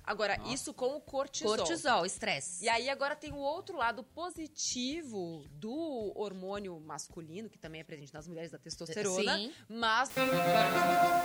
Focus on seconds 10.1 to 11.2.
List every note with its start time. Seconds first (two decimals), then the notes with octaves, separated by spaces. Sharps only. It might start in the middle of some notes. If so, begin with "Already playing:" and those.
10.17 C4
10.32 F3
10.46 F3
10.54 A3
10.60 F#3
10.75 F4
10.89 F4
11.03 F4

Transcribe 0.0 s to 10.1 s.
Agora, isso com o cortisol. Cortisol, estresse. E aí agora tem o outro lado positivo do hormônio masculino, que também é presente nas mulheres da testosterona. Sim. Mas